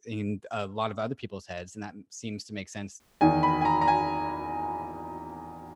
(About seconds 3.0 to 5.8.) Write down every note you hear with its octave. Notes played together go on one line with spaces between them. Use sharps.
E2 D#3 G#5
B5
G#5
A#5
A#5
G#5